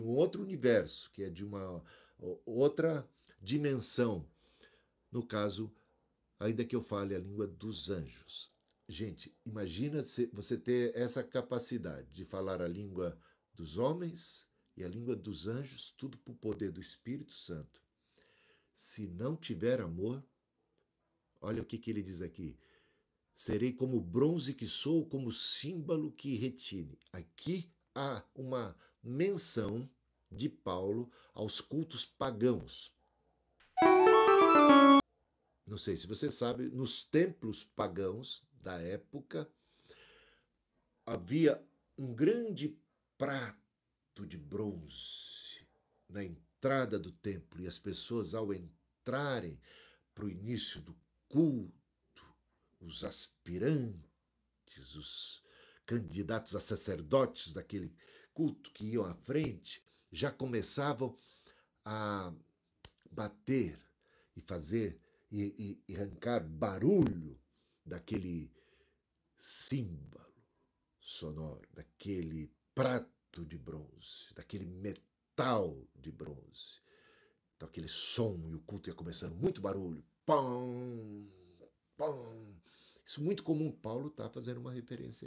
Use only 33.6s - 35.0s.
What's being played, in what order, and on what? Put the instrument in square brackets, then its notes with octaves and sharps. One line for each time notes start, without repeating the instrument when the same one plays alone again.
[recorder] F#5
[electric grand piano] E4
[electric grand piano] F#4 [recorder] G5
[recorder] A5
[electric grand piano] A4
[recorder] C#6
[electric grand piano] G4 [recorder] E6
[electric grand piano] E4 [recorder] D6
[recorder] E6
[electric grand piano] D4 [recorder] D6
[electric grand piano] C#4 [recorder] C#6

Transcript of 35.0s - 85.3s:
Não sei se você sabe, nos templos pagãos da época havia um grande prato de bronze na entrada do templo e as pessoas, ao entrarem para o início do culto, os aspirantes, os candidatos a sacerdotes daquele culto que iam à frente, já começavam a bater e fazer e, e, e arrancar barulho daquele símbolo sonoro, daquele prato de bronze, daquele metal de bronze. Então, aquele som e o culto ia começando, muito barulho. Pão, pão, isso é muito comum, Paulo está fazendo uma referência